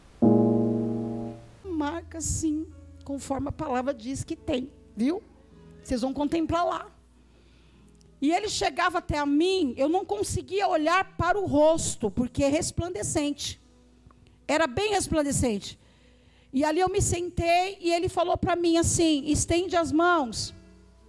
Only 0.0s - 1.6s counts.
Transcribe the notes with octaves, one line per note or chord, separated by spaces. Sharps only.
A#2 G#3 E4 G#4